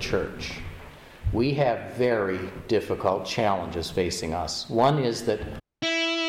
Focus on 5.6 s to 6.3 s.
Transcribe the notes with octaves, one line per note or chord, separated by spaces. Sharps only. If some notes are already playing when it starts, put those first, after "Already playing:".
E4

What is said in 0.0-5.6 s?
church. We have very difficult challenges facing us. One is that